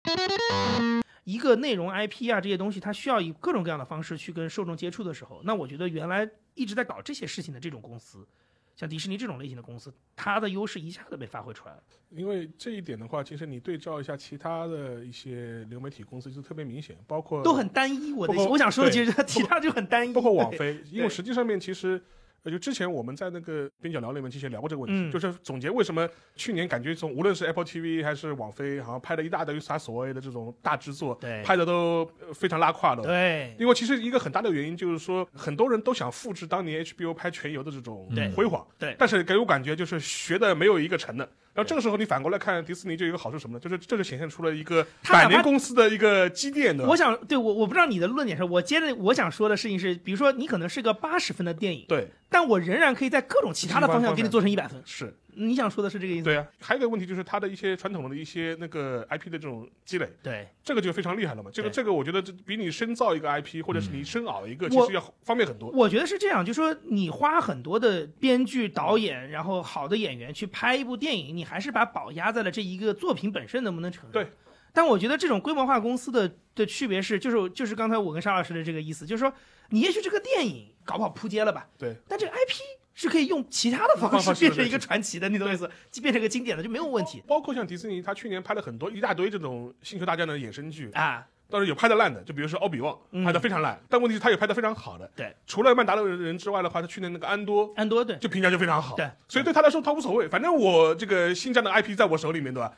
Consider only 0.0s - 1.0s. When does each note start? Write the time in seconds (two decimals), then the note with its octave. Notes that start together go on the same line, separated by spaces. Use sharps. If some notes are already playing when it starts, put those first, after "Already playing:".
0.07 E4
0.17 F#4
0.29 G4
0.39 A#4
0.50 G2 B4
0.64 A#3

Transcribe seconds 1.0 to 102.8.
一个内容 IP 啊这些东西，它需要以各种各样的方式去跟受众接触的时候，那我觉得原来一直在搞这些事情的这种公司，像迪士尼这种类型的公司，它的优势一下子被发挥出来了。因为这一点的话，其实你对照一下其他的一些流媒体公司就特别明显，包括都很单一。我的我想说的，其实其他就很单一，包括网飞，因为实际上面其实。呃，就之前我们在那个边角聊里面之前聊过这个问题，嗯就是总结为什么去年感觉从无论是 Apple TV 还是网飞，好像拍了一大堆啥所谓的这种大制作，对拍的都呃非常拉胯的。对因为其实一个很大的原因就是说，很多人都想复制当年 HBO 拍《全游》的这种对辉煌，对但是给我感觉就是学的没有一个成的。然后这个时候你反过来看迪士尼，就有一个好处什么呢？就是这就显现出了一个百年公司的一个积淀的。我想对我我不知道你的论点是，我接着我想说的事情是，比如说你可能是个八十分的电影，对但我仍然可以在各种其他的方向给你做成一百分。是。你想说的是这个意思？对啊，还有一个问题就是它的一些传统的一些那个 IP 的这种积累，对这个就非常厉害了嘛。这个这个我觉得这比你深造一个 IP 或者是你深熬一个，其实要方便很多。我觉得是这样，就说你花很多的编剧、导演，然后好的演员去拍一部电影，你还是把宝压在了这一个作品本身能不能成。对。但我觉得这种规模化公司的的区别是，就是就是刚才我跟沙老师的这个意思，就是说 你也许这个电影搞不好扑街了吧，对，但这个 IP 是可以用其他的方方式式变成一个传奇的，你懂我意思？就变成一个经典的就没有问题包括像迪士尼，他去年拍了很多一大堆这种星球大战的衍生剧，啊。倒是有拍的烂的，就比如说奥比旺嗯拍的非常烂，但问题是他有拍的非常好的。对，除了曼达洛人之外的话，他去年那个安多安多对就评价就非常好。对，所以对他来说他无所谓，反正我这个星战的 IP 在我手里面，对吧？